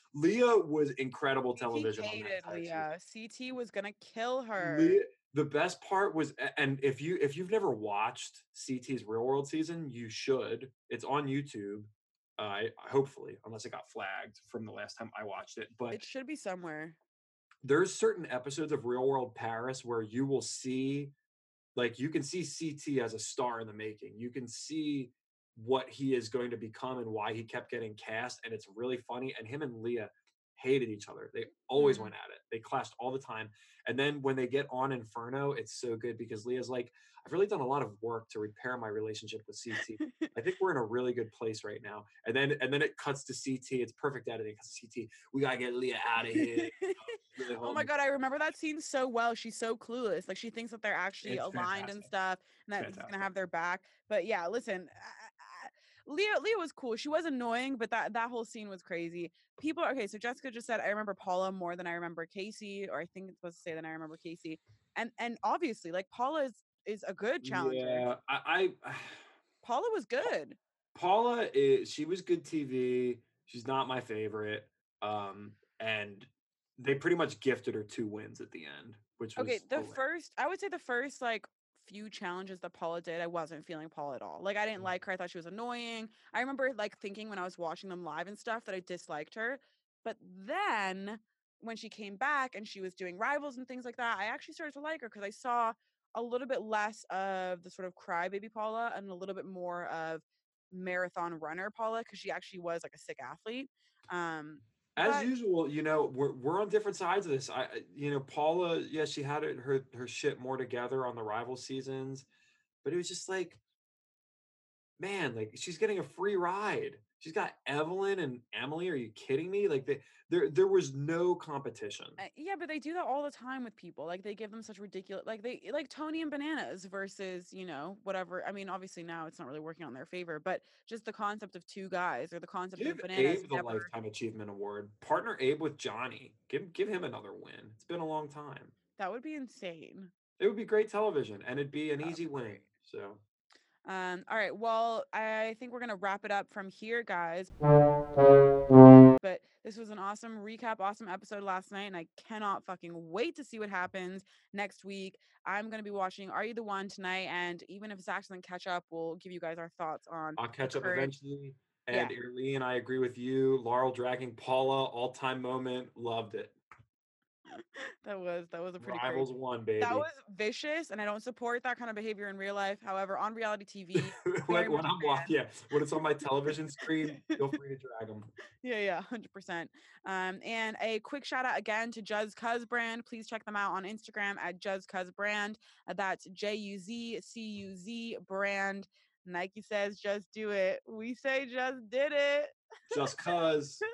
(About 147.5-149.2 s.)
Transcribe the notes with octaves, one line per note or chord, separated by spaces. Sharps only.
D3
C#3
C3